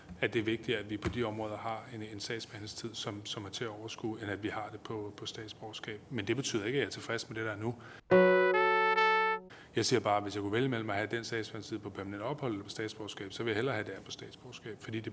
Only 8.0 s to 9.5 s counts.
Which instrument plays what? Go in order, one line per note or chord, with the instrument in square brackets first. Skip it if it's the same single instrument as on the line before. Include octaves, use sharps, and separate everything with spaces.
[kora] F#3 [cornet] B4
[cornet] A4
A4